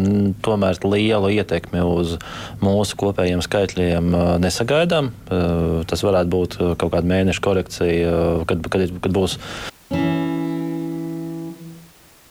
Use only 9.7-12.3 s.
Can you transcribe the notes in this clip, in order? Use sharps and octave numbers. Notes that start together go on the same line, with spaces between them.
E3 C#4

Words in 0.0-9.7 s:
tomēr lielu ietekmi uz mūsu kopējiem skaitļiem nesagaidām. Tas varētu būt kaut kāda mēneša korekcija, kad, kad, kad būs